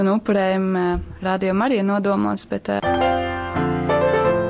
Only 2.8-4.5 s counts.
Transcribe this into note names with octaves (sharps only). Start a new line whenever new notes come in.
F2 F3 D5 G5
G5
C5 F5
F2 D3 F3
A4 D5
C5
A4
A2 F3 C5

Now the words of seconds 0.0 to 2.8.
un upurējam rādījuma arī nodomos, bet